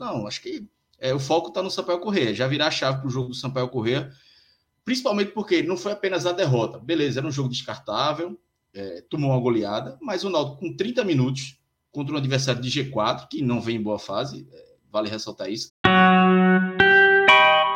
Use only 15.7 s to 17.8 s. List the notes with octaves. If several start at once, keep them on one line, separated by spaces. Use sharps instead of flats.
F#3 F#4
G4
D#5 G5 B5 C#6